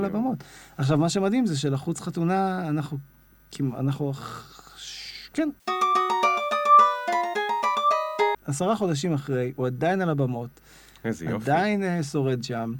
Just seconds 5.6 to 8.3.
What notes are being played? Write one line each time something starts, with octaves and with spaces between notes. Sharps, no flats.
F#4 D#6
D6
F#4 D#6
A#5
D5 F5
D6
D5 D#6
D6
B4 B5
F4 B5
A#5
G#4 G#5
A#5
D5 B5
D6
D#5 B5
G#4 A#5